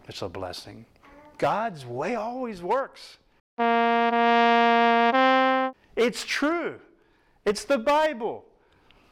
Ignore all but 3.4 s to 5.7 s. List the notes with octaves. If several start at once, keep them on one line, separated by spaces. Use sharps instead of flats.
A#3
A#3
C4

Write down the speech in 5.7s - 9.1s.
It's true. It's the Bible.